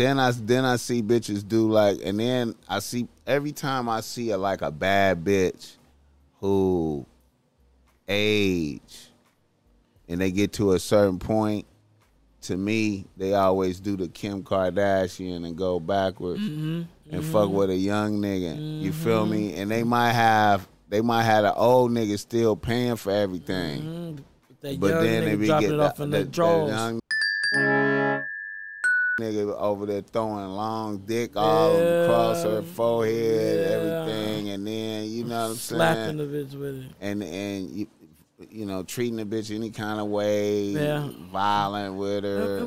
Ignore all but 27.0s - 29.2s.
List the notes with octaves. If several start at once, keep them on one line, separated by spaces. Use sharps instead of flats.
A6
G#6
G#6
C#3 G#3 C#4 E4 A6
F#6